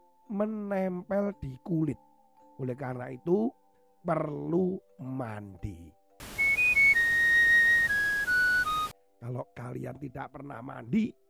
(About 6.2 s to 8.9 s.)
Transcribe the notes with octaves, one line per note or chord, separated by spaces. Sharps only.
C#7
D#7
C#7
A#6
G#6
F#6
D#6